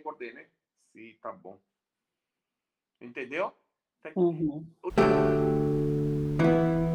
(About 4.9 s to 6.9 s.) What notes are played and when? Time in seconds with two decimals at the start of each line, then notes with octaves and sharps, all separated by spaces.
4.98 D3 F#3 A3 G4
6.39 E3 B3 E4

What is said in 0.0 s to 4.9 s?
engordei, né? Sim, tá bom. Entendeu? Uhum. O